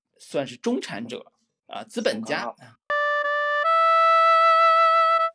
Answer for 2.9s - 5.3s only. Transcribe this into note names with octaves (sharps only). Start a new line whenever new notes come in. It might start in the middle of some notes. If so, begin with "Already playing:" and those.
Already playing: D5
D5
E5
E5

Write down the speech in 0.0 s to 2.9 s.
算是中产者啊，资本家。